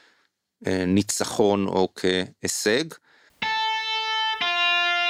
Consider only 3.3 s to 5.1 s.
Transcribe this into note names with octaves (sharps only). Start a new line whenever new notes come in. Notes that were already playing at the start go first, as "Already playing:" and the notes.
A4
F4